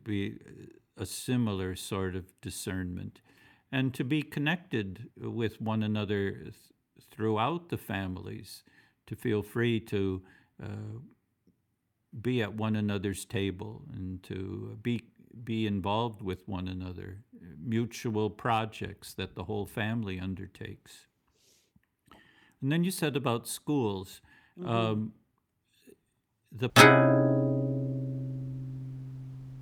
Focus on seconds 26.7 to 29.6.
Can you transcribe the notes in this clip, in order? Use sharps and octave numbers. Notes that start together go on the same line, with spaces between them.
C3 C#4 D#4 E4 G#4 F#5